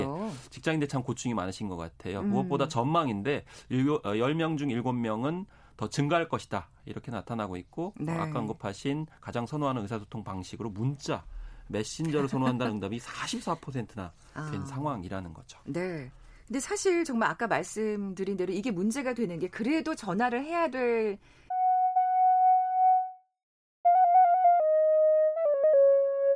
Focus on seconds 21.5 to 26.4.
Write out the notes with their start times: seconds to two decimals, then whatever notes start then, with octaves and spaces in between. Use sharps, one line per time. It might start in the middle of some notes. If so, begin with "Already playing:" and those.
Already playing: F#5
21.96 F#5
23.85 F5
23.95 F#5
24.04 F5
24.14 F#5
24.25 F5
24.34 F#5
24.44 F5
24.60 D#5
25.36 E5
25.45 D5
25.54 C#5
25.64 D#5
25.73 C#5